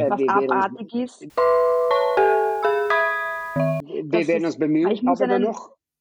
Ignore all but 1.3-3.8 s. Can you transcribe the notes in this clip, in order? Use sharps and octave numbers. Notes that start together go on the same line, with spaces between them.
B4 E5 C6 D6
C#5 A5 C#6
G4 A4 G#5
G#4 B5 E6
E5 B5 D#6 G#6 B6
D#3 E5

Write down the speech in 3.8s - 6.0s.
Wir werden uns bemühen, aber dann noch